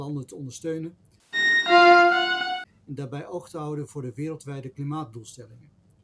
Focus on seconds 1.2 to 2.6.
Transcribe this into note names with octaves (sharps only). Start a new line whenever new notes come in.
A#6
F4 F5
F#5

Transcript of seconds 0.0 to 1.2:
landen te ondersteunen